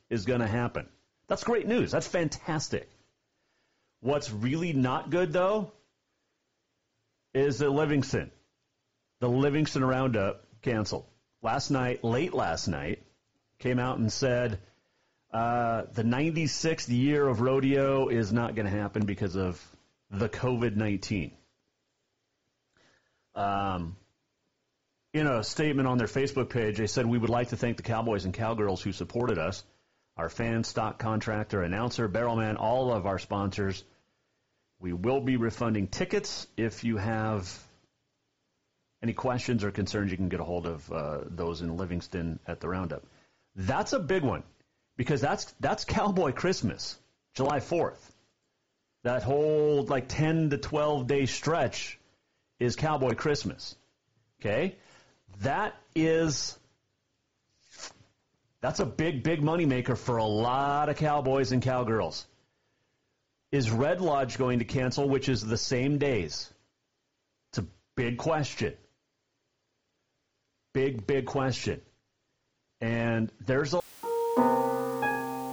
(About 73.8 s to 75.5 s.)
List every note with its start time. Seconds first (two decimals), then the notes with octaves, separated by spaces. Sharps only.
74.03 A#4
74.37 C3 B3
75.02 G#5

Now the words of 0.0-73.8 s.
is going to happen. That's great news. That's fantastic. What's really not good though is the Livingston. The Livingston Roundup canceled last night. Late last night, came out and said uh, the 96th year of rodeo is not going to happen because of the COVID 19. Um, in a statement on their Facebook page, they said, We would like to thank the Cowboys and Cowgirls who supported us, our fans, stock contractor, announcer, barrelman, all of our sponsors. We will be refunding tickets. If you have any questions or concerns, you can get a hold of uh, those in Livingston at the Roundup. That's a big one because that's that's Cowboy Christmas, July 4th. That whole like 10 to 12 day stretch is Cowboy Christmas. Okay? That is that's a big big money maker for a lot of cowboys and cowgirls. Is Red Lodge going to cancel which is the same days? It's a big question. Big big question. And there's a